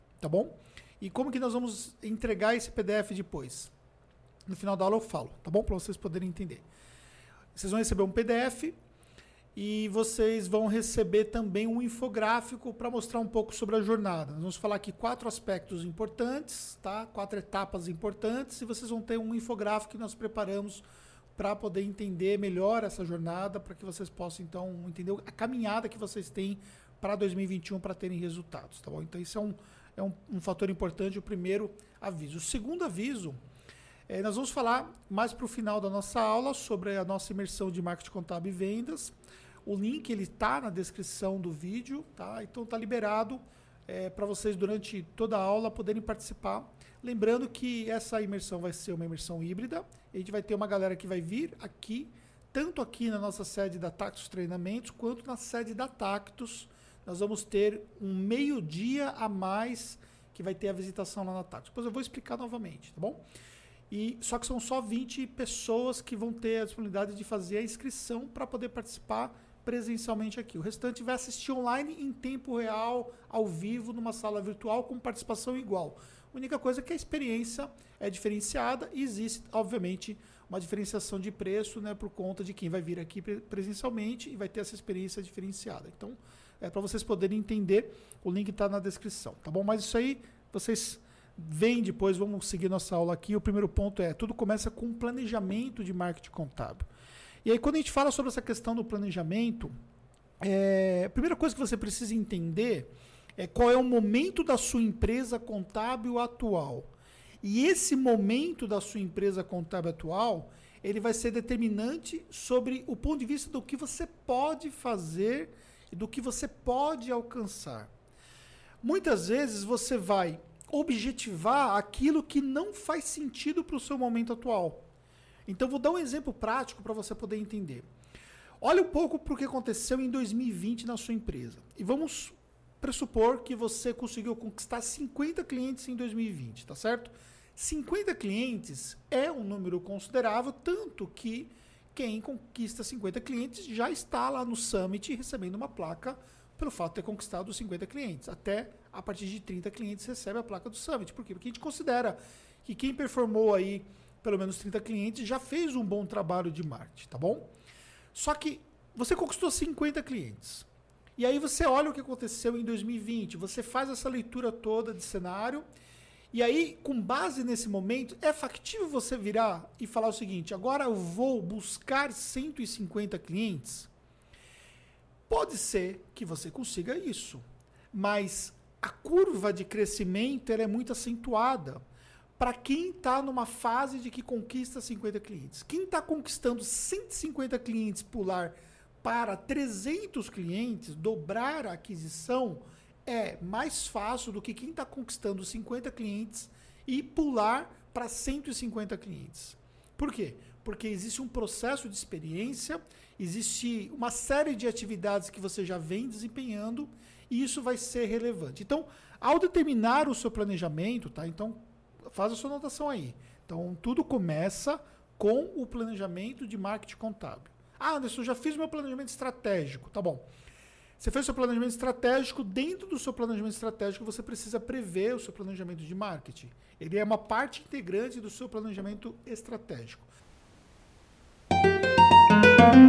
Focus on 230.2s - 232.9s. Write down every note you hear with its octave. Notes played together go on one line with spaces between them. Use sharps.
G5
G4
C5
A#5
A#5
G#3
B4
A#3
C4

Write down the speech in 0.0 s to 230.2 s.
tá bom? E como que nós vamos entregar esse PDF depois? No final da aula eu falo, tá bom? Para vocês poderem entender. Vocês vão receber um PDF e vocês vão receber também um infográfico para mostrar um pouco sobre a jornada. Nós vamos falar aqui quatro aspectos importantes, tá? Quatro etapas importantes e vocês vão ter um infográfico que nós preparamos para poder entender melhor essa jornada, para que vocês possam então entender a caminhada que vocês têm para 2021 para terem resultados, tá bom? Então isso é um é um, um fator importante, o primeiro aviso. O segundo aviso, é, nós vamos falar mais para o final da nossa aula sobre a nossa imersão de marketing contábil e vendas. O link ele está na descrição do vídeo, tá? Então está liberado é, para vocês durante toda a aula poderem participar. Lembrando que essa imersão vai ser uma imersão híbrida. A gente vai ter uma galera que vai vir aqui, tanto aqui na nossa sede da Tactus Treinamentos, quanto na sede da Tactus nós vamos ter um meio-dia a mais que vai ter a visitação lá na Tactus. Depois eu vou explicar novamente, tá bom? E só que são só 20 pessoas que vão ter a disponibilidade de fazer a inscrição para poder participar presencialmente aqui. O restante vai assistir online em tempo real, ao vivo, numa sala virtual, com participação igual. A única coisa é que a experiência é diferenciada e existe, obviamente, uma diferenciação de preço né, por conta de quem vai vir aqui presencialmente e vai ter essa experiência diferenciada. Então, é para vocês poderem entender, o link está na descrição, tá bom? Mas isso aí, vocês veem depois, vamos seguir nossa aula aqui. O primeiro ponto é, tudo começa com planejamento de marketing contábil. E aí, quando a gente fala sobre essa questão do planejamento, é, a primeira coisa que você precisa entender é qual é o momento da sua empresa contábil atual. E esse momento da sua empresa contábil atual, ele vai ser determinante sobre o ponto de vista do que você pode fazer e do que você pode alcançar. Muitas vezes você vai objetivar aquilo que não faz sentido para o seu momento atual. Então vou dar um exemplo prático para você poder entender. Olha um pouco para o que aconteceu em 2020 na sua empresa. E vamos pressupor que você conseguiu conquistar 50 clientes em 2020, tá certo? 50 clientes é um número considerável, tanto que quem conquista 50 clientes já está lá no Summit recebendo uma placa pelo fato de ter conquistado 50 clientes. Até a partir de 30 clientes recebe a placa do Summit. Por quê? Porque a gente considera que quem performou aí pelo menos 30 clientes, já fez um bom trabalho de marketing, tá bom? Só que você conquistou 50 clientes. E aí você olha o que aconteceu em 2020, você faz essa leitura toda de cenário, e aí, com base nesse momento, é factível você virar e falar o seguinte: agora eu vou buscar 150 clientes? Pode ser que você consiga isso, mas a curva de crescimento é muito acentuada para quem está numa fase de que conquista 50 clientes. Quem está conquistando 150 clientes, pular para 300 clientes, dobrar a aquisição, é mais fácil do que quem está conquistando 50 clientes e pular para 150 clientes. Por quê? Porque existe um processo de experiência, existe uma série de atividades que você já vem desempenhando e isso vai ser relevante. Então, ao determinar o seu planejamento, tá? Então, faz a sua anotação aí. Então, tudo começa com o planejamento de marketing contábil. Ah, Anderson, já fiz meu planejamento estratégico. Tá bom. Você fez seu planejamento estratégico, dentro do seu planejamento estratégico você precisa prever o seu planejamento de marketing. Ele é uma parte integrante do seu planejamento estratégico.